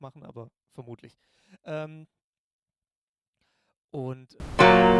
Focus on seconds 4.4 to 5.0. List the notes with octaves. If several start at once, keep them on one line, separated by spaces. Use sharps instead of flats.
A#2 F#3 A#3